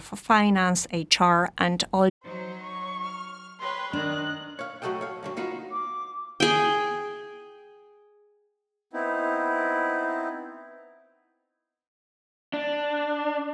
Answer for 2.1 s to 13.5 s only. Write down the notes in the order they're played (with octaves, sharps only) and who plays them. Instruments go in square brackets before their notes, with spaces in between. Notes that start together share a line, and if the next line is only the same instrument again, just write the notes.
[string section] F#3 D#4 C#5 [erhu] C5
[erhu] C#6
[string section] F6
[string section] B4 C#5 G5 [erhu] C6
[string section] D#3 [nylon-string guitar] D4 [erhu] F#6
[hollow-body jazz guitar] C#5 F5
A2 F#3 F#4 A4 D#5 G5
C#5 F5
G2 D3 F#3
B3 D#4 F4 F#4
[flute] D6
[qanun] G#4 G5
[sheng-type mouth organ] B3 C4 D#4 E4
[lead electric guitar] D4